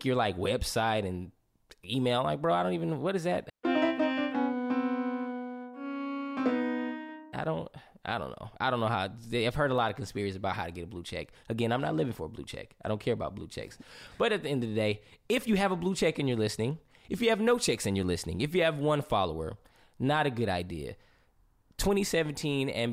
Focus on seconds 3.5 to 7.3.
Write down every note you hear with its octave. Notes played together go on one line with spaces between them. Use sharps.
C4 F4
D#4
E4
C4 D#4
D4
B3 C#4
C4
C#4
C4
B3 D#4